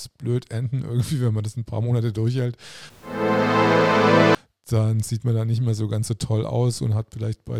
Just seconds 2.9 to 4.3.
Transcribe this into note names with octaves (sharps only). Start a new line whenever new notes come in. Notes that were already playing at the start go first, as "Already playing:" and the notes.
A2 E3 G#3 B3 A4 C5
B4 D5
C5 E5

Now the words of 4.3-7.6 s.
Dann sieht man da nicht mehr so ganz so toll aus und hat vielleicht bei